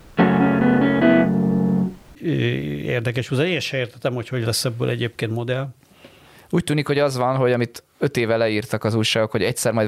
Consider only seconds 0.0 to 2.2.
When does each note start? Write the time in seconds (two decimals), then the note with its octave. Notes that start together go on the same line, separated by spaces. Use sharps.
0.19 F#2 C#3 F#3 A3 C#4 F#4
0.41 C#4
0.61 B3
0.81 C#4
1.01 B3 E4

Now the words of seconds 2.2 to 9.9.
érdekes húzás. Én sem értettem, hogy hogy lesz ebből egyébként modell. Úgy tűnik, hogy az van, hogy amit öt éve leírtak az újságok, hogy egyszer majd